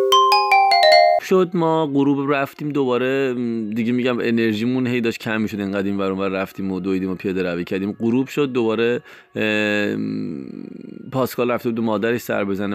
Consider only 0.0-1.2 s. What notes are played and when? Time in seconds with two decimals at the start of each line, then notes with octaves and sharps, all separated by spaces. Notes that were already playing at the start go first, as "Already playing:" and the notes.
Already playing: G4 C5
0.12 C6
0.32 G#5
0.52 G5
0.71 F5
0.83 D#5
0.92 F5